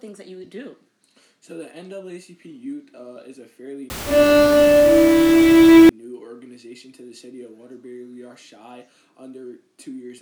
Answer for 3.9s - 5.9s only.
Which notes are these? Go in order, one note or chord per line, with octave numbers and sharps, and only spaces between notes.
D4
E4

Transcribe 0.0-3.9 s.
things that you do? So the NAACP Youth uh, is a fairly